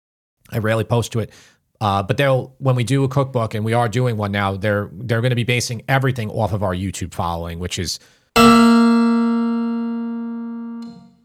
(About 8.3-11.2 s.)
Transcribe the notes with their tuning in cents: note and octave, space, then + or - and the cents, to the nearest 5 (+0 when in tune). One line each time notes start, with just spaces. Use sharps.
A#3 -5 E5 +15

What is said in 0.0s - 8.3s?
I rarely post to it. Uh, but they'll when we do a cookbook, and we are doing one now, they're they're going to be basing everything off of our YouTube following, which is